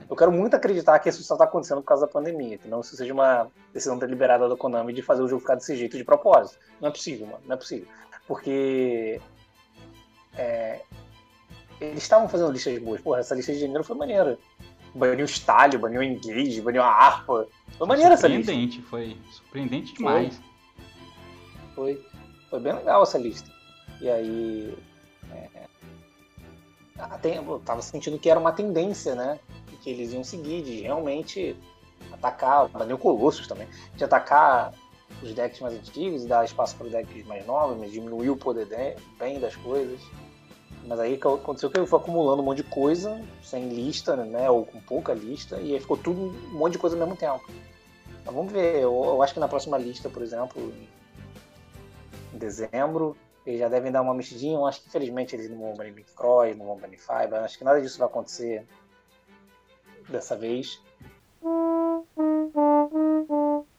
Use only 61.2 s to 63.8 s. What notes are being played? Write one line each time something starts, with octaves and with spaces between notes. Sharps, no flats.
E4
D#4
D4
D#4
D4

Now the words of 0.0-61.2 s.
Eu quero muito acreditar que isso só tá acontecendo por causa da pandemia, que não isso seja uma decisão deliberada da Konami de fazer o jogo ficar desse jeito de propósito. Não é possível, mano. Não é possível. Porque. É, eles estavam fazendo listas boas. Porra, essa lista de gênero foi maneira. Baniu o Stalio, baniu o Engage, baniu a harpa. Foi maneira essa lista. Surpreendente, foi surpreendente demais. Foi. foi. Foi bem legal essa lista. E aí. É, eu tava sentindo que era uma tendência, né? Que eles iam seguir, de realmente atacar, banir o Colossus também, de atacar os decks mais antigos e dar espaço para os decks mais novos, mas diminuir o poder de, bem das coisas. Mas aí aconteceu que eu fui acumulando um monte de coisa, sem lista, né? Ou com pouca lista, e aí ficou tudo um monte de coisa ao mesmo tempo. Então vamos ver, eu, eu acho que na próxima lista, por exemplo, em dezembro, eles já devem dar uma mexidinha. Eu acho que infelizmente eles não vão banir Croy, não vão banir Fiber. Acho que nada disso vai acontecer dessa vez.